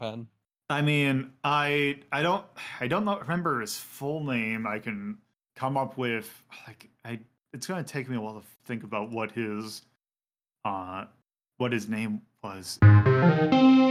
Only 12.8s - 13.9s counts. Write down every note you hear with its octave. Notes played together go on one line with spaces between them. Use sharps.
G#2
C3
F3
D#3
C4